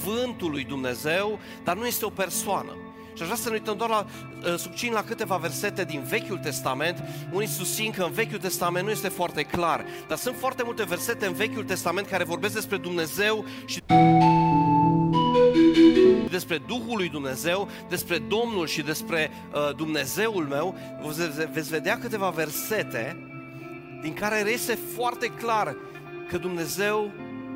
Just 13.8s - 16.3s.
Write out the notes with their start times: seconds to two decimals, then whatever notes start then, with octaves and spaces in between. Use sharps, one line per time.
13.90 E3 F#5
14.21 A5
14.51 D3
14.67 D3
14.83 E3
15.13 B3 B5
15.34 B4
15.54 E4
15.74 B3 E4
15.95 F#4
16.05 A3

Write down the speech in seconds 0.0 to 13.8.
vântul lui Dumnezeu, dar nu este o persoană. Și aș vrea să ne uităm doar la, uh, succin la câteva versete din Vechiul Testament. Unii susțin că în Vechiul Testament nu este foarte clar, dar sunt foarte multe versete în Vechiul Testament care vorbesc despre Dumnezeu și